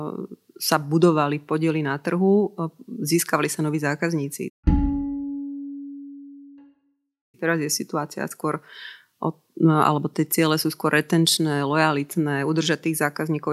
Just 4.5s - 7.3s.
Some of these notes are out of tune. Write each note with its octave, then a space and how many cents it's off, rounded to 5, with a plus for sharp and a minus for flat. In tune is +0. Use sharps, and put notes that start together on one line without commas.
C#4 +25